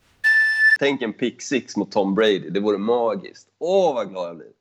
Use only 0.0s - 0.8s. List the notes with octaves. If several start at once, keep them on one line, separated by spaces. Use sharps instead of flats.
A6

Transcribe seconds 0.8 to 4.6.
Tänk en pick six mot Tom Brady. Det vore magiskt. Åh, vad glad jag blir.